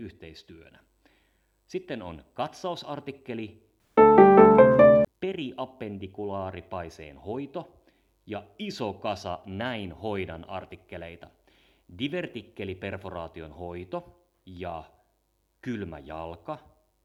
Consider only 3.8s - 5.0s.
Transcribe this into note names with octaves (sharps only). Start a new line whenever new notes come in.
D2 A4
G3 G4
D2 A4
C3 C5
D2 D5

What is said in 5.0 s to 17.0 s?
periappendikulaaripaiseen hoito ja iso kasa näin hoidan artikkeleita. Divertikkeliperforaation hoito ja kylmä jalka–